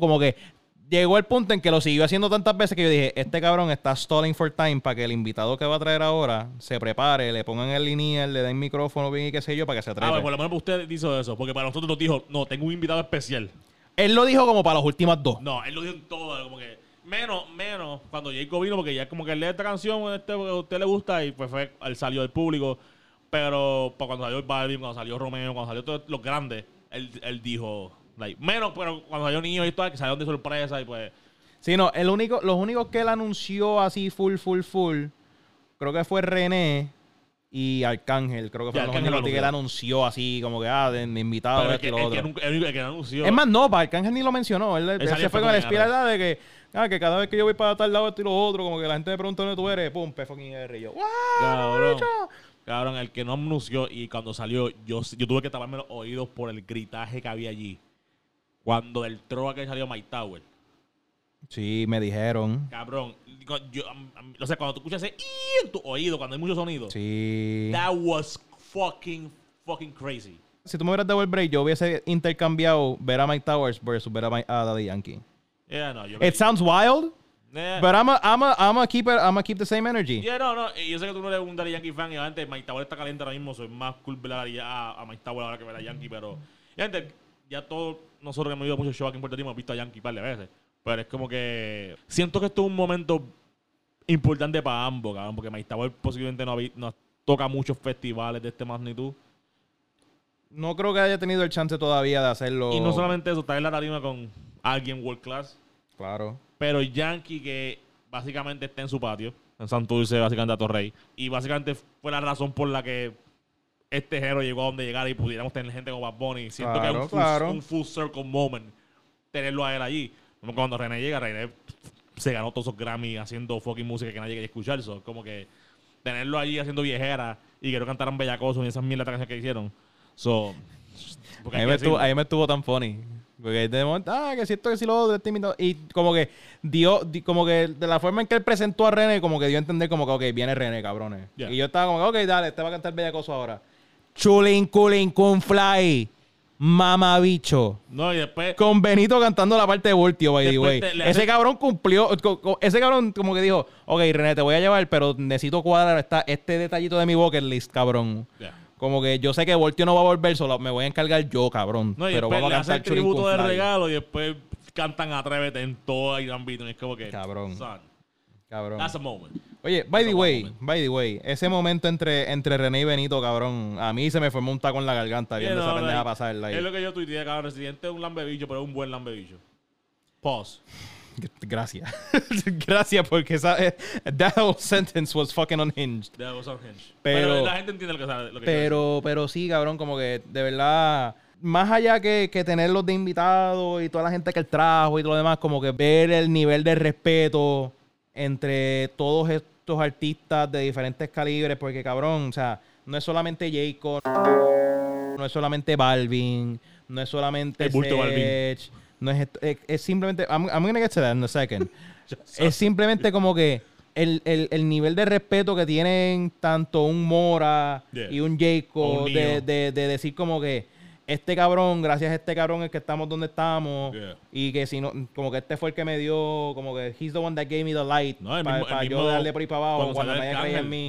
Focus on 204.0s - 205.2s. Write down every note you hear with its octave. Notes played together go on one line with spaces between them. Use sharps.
C3
G3
C#3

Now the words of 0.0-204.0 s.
como que llegó el punto en que lo siguió haciendo tantas veces que yo dije, este cabrón está stalling for time para que el invitado que va a traer ahora se prepare, le pongan el lineal, le den micrófono bien y qué sé yo, para que se Ah, atreve. bueno, por lo menos usted hizo eso, porque para nosotros nos dijo, no, tengo un invitado especial. Él lo dijo como para las últimas dos. No, él lo dijo en todo, como que menos, menos cuando Jacob vino, porque ya como que él lee esta canción, este, porque a usted le gusta, y pues fue, él salió del público. Pero para cuando salió el Balvin, cuando salió Romeo, cuando salió todos los grandes, él, él dijo, like, menos, pero cuando salió Niño y todo, que salieron de sorpresa y pues. Sí, no, el único, los únicos que él anunció así full, full, full, creo que fue René y Arcángel. Creo que los Arcángel lo que él anunció así, como que, ah, de, invitado, esto que, y lo el que otro. nunca- el único que anunció. Es más, no, para Arcángel ni lo mencionó. Él, se fue fue con la espiralidad de que, ah, que cada vez que yo voy para tal lado, esto y lo otro, como que la gente me pregunta dónde tú eres, pum, P fucking R. Y yo, ¡wow! Cabrón. el que no anunció y cuando salió, yo, yo tuve que taparme los oídos por el gritaje que había allí. Cuando del troa que salió Mike Tower. Sí, me dijeron. Cabrón, yo, o sea, cuando tú escuchas ese en tu oído, cuando hay mucho sonido, Sí. that was fucking, fucking crazy. Si tú me hubieras dado el break, yo hubiese intercambiado ver a Mike Towers versus ver a, Mike- a Daddy Yankee. Yeah, no, yo. It sounds wild, Yeah. but I'm a, I'm a, I'm a keep it, I'm a keep the same energy. Yeah, no, no, y yo sé que tú no eres un Daddy Yankee fan y obviamente Mike Tower está caliente ahora mismo, soy más cool ver a, a, Mike Tower ahora que ver a Yankee, pero y gente, ya todos nosotros que hemos ido a muchos shows aquí en Puerto Rico hemos visto a Yankee un par de veces, pero es como que siento que esto es un momento importante para ambos, cabrón, porque Mike Tower posiblemente no, no toca muchos festivales de esta magnitud No creo que haya tenido el chance todavía de hacerlo. y no solamente eso, está en la tarima con alguien world class, Claro. Pero Yankee, que básicamente está en su patio, en Santurce, básicamente a Torrey, y básicamente fue la razón por la que este género llegó a donde llegara y pudiéramos tener gente como Bad Bunny. Siento que Claro, es un full, claro. un full circle moment tenerlo a él allí. Cuando René llega, René se ganó todos esos Grammy haciendo fucking música que nadie quería escuchar. So, como que tenerlo allí haciendo viejera y que no cantaran bellacosos y esas de canciones que hicieron. So, Porque A hay mí, que me estuvo, decirlo. a mí me estuvo tan funny. Porque de momento, ah, que si esto, que si lo otro, este. Y como que dio, di- como que de la forma en que él presentó a René, como que dio a entender como que, ok, viene René, cabrones. Yeah. Y yo estaba como que, ok, dale, este va a cantar bellacoso ahora. Chulin, culin, kun fly. Mamabicho. No, y después. Con Benito cantando la parte de Voltio, by the way. te- Ese cabrón cumplió. co- co- Ese cabrón como que dijo, ok, René, te voy a llevar, pero necesito cuadrar esta, este detallito de mi bucket list, cabrón. Ya. Como que yo sé que Voltio no va a volver solo, me voy a encargar yo, cabrón. No, y pero vamos a el cantar Chulín tributo de regalo y después cantan Atrévete en toda Irán Beaton. Es como que. Cabrón. Son, Cabrón. that's a moment. Oye, by the That's way, moment. by the way, ese momento entre, entre René y Benito, cabrón, a mí se me formó un taco en la garganta viendo Yeah, esa no, pendeja like, pasar. like. Es lo que yo tuiteé, cabrón. Residente es un lambebicho, pero es un buen lambebicho. Pause. Gracias. Gracias porque esa, that whole sentence was fucking unhinged. That was unhinged. Pero- Pero, la gente entiende lo que sabe. Lo que Pero, pero sí, cabrón, como que de verdad, más allá que, que tenerlos de invitados y toda la gente que él trajo y todo lo demás, como que ver el nivel de respeto entre todos estos artistas de diferentes calibres, porque cabrón, o sea, no es solamente Jayco,